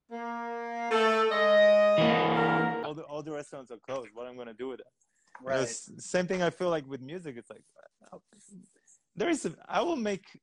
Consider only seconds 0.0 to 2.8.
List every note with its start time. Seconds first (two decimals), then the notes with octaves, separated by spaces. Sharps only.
0.11 A#3
0.91 A3 A4
1.31 G#3 D#5
1.98 E3 A#3
2.37 A#4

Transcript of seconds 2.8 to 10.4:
all the all the restaurants are closed. What I'm gonna do with it? You know, Right. same thing I feel like with music. It's like there is. A, I will make.